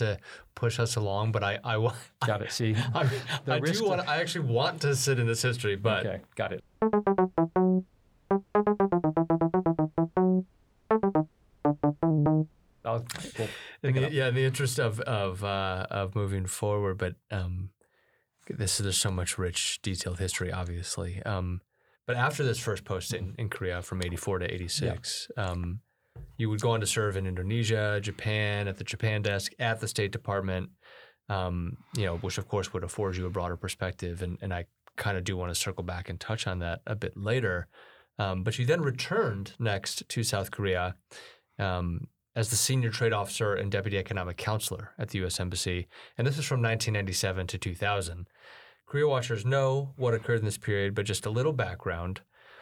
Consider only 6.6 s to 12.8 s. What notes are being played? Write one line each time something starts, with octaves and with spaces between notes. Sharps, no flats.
A3
G#3
G3
F#3
E3
F#3
G3
G#3
G#3
G3
F3
D#3
E3
E3
E3
F#3
E3
D#3
E3
F#3
A3
G3
D#3
D3
D3
E3
D#3
D3
D#3